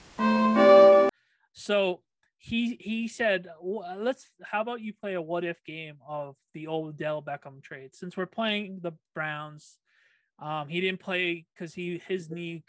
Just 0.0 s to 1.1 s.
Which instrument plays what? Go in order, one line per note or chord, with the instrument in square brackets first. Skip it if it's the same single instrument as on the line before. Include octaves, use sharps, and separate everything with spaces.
[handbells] A3 [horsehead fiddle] C5
[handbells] C4 E4 G4 [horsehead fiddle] D5
[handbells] G4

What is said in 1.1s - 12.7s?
So he he said, "W- "Let's. How about you play a what if game of the Odell Beckham trade? Since we're playing the Browns, um, he didn't play because he his knee